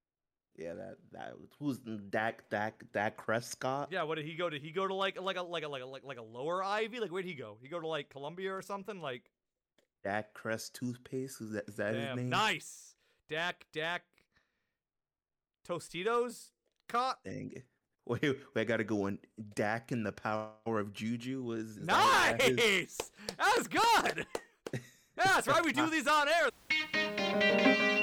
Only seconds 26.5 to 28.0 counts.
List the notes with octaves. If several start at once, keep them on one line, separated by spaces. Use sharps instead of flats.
D#4
G#3 D#4
G3 F4
G#3
G4
G3 A#3
F4
G#3 C4 G4
G#3